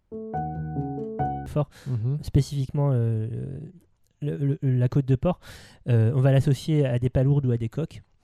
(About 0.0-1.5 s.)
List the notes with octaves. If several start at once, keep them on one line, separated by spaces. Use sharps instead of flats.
A3
D#2 F#5
D#2
C#3
A3
C#2 F#5